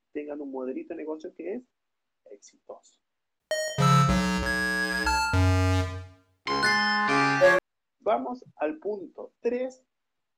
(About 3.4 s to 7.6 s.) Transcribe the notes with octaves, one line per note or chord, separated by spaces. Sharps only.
D#5
C#3 F3 E6
B1 F#3
B1 G#6
A5 F6
F#2
C#2 C6
G#3 F#6 A6 C7
C#3 G4
F3 C#5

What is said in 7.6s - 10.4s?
Vamos al punto 3,